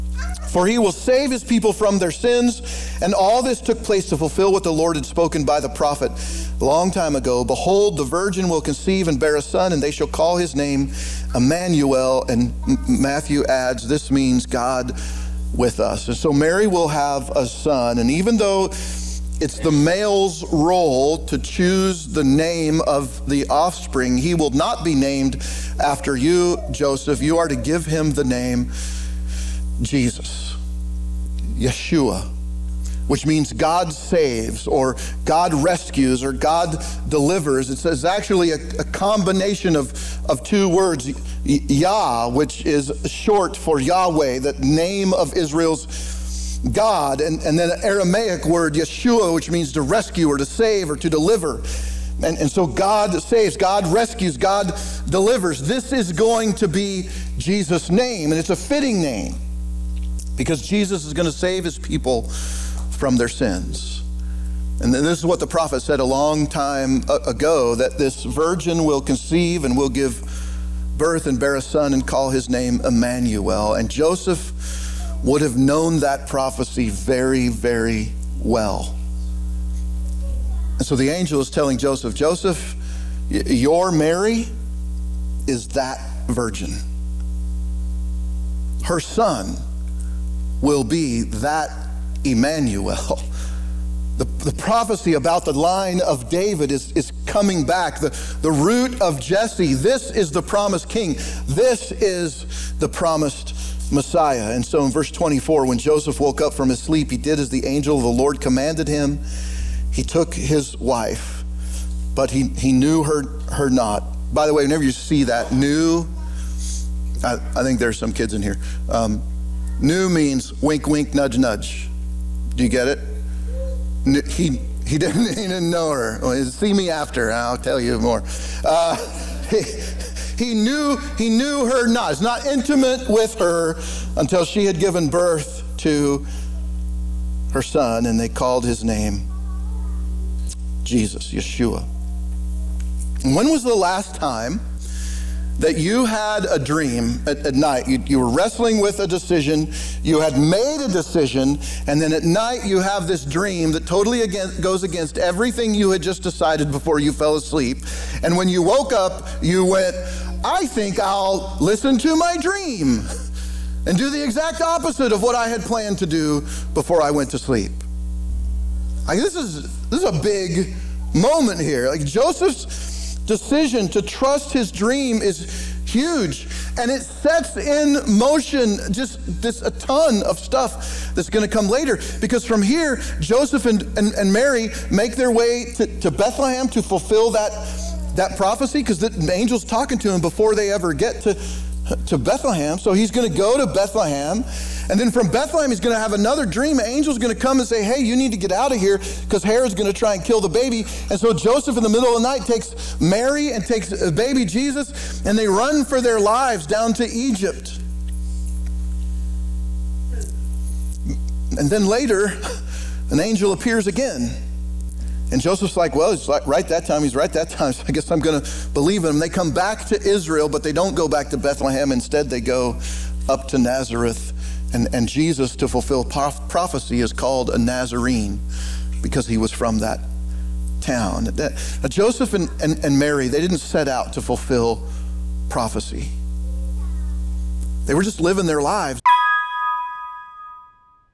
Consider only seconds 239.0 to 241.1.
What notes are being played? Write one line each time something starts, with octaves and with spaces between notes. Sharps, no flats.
B5 D#6 G#6